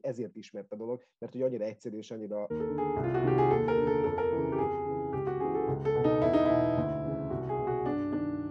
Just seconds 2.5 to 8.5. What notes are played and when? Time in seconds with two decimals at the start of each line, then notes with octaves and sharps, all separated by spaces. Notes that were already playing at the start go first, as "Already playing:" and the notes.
Already playing: D#2 A#4
2.60 A4
2.68 D3
2.78 G#4
2.96 C2
3.04 F4
3.14 F#4
3.22 C3 D#3 G4
3.38 G#4
3.51 D#2 A4
3.68 A#4
3.77 D3
3.87 A4
4.04 F2 A4
4.18 A#4
4.32 C#3 E3
4.52 G4
4.58 F2 G#4
4.85 C#3 E3
5.13 C#2 G4
5.27 F#4
5.40 C#3 E3 G#4
5.55 A4
5.68 C#2
5.85 A4
5.95 B2
6.04 D#4
6.21 E2 E4
6.33 D#4
6.45 B2 E4
6.77 D2
7.04 C#3 E3
7.30 C2 F#4
7.49 G#4
7.58 B2
7.67 F#4
7.86 G2 D4
8.12 D#3 D4